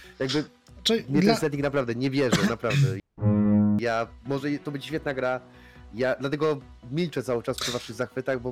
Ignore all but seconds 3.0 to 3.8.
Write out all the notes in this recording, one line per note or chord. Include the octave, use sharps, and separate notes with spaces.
G#2